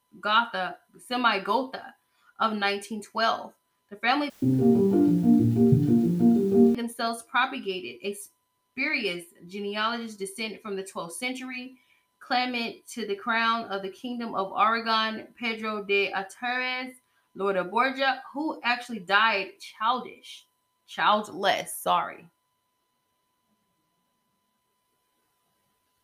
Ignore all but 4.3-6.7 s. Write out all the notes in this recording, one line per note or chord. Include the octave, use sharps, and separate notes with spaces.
C3
A#3 G4
G3
D4 F4
F3
A#3 D4
A#2
A#3 G4
D3
A#3 F4
F3
A#3 F4
G3
A#3 G4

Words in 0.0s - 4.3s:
Gotha, semi-Gotha of 1912. The family